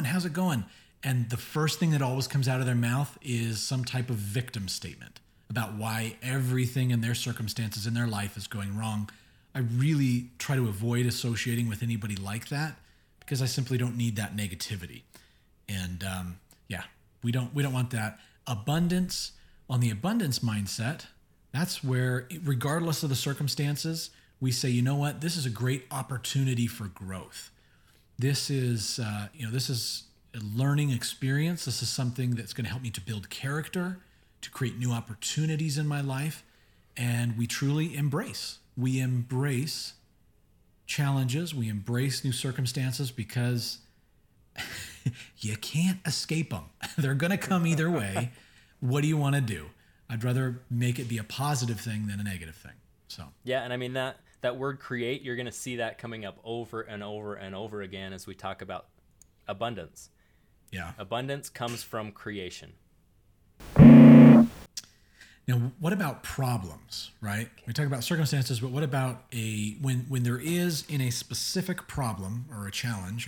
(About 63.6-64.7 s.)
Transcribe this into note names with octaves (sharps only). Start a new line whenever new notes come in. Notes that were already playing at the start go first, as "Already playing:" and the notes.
D3 G3 A#3 C4